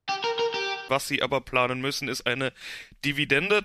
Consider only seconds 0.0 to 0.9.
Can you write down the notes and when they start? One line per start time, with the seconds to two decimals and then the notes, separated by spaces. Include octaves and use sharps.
0.09 G4
0.24 A#4
0.39 A#4
0.54 G4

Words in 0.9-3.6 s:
Was Sie aber planen müssen, ist eine Dividende.